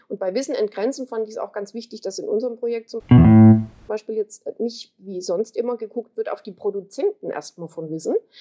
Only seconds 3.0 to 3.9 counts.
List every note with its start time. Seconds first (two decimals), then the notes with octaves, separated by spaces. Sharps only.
3.11 B2
3.18 E2
3.24 A2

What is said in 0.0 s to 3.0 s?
Und bei Wissen entgrenzen fand ich es auch ganz wichtig, dass in unserem Projekt zum